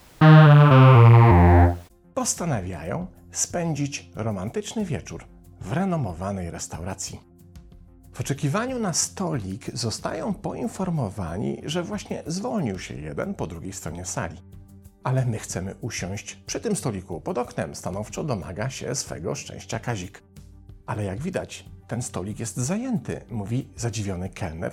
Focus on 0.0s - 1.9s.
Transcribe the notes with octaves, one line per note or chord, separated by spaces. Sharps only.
D#3
D3
C3
A#2
F2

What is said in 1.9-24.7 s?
Postanawiają spędzić romantyczny wieczór w renomowanej restauracji. W oczekiwaniu na stolik zostają poinformowani, że właśnie zwolnił się jeden po drugiej stronie sali. Ale my chcemy usiąść przy tym stoliku pod oknem, stanowczo domaga się swego szczęścia Kazik. Ale jak widać, ten stolik jest zajęty, mówi zadziwiony kelner.